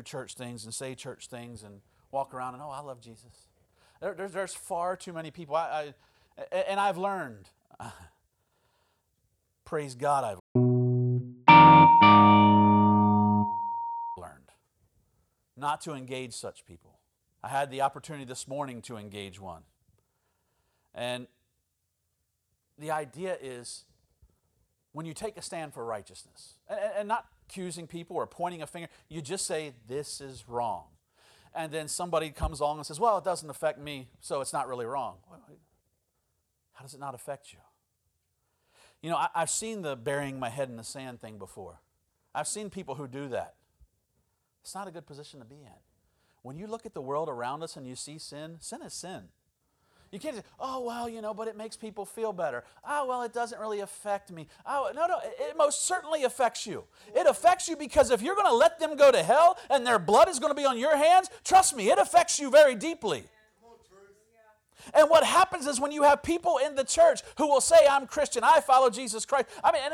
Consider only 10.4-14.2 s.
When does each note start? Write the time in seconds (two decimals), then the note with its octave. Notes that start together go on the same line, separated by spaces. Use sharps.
10.55 B2
11.48 F2 D#3 D5 A#5
12.01 G#2 D5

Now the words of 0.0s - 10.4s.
church things and say church things and walk around and, oh, I love Jesus. There, there's, there's far too many people. I, I, and I've learned, praise God, I've